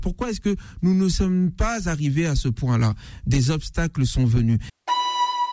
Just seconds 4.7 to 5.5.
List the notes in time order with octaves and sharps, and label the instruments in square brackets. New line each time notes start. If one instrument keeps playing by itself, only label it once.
[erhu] B5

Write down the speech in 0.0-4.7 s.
Pourquoi est-ce que nous ne sommes pas arrivés à ce point-là? Des obstacles sont venus.